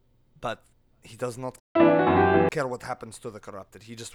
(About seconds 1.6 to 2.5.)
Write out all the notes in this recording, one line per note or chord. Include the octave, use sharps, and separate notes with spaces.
E4
E3 D4
F#4
F#2
G4
E3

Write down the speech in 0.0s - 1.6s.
but he does not